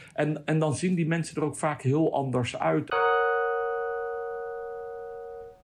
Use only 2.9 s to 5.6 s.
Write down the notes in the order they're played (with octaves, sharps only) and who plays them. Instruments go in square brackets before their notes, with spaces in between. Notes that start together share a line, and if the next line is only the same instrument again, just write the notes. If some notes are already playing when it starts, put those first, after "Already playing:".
[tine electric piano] A#4 C#5 F#5 D#6 F#6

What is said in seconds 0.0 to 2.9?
en, en dan zien die mensen er ook vaak heel anders uit.